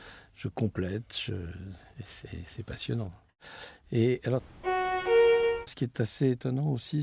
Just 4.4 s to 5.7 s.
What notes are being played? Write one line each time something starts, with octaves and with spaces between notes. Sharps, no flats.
F#4
A#4